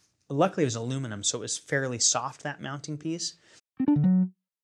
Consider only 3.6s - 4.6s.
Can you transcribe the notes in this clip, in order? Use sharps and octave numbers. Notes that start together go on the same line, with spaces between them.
C4
D4
D3
F#3